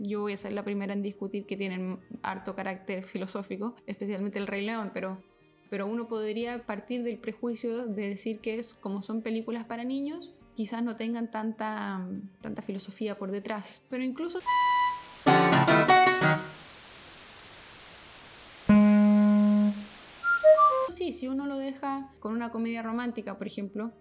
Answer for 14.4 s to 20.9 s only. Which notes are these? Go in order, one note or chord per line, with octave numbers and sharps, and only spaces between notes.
B5
D3 F3 C#4 G4 F#5
A2 C#3 F3
D#3 G3 A3 B3 E4 F4
F#4 F#5
F#4
D#3 F#3
G#3
F6
D#5
D6
C5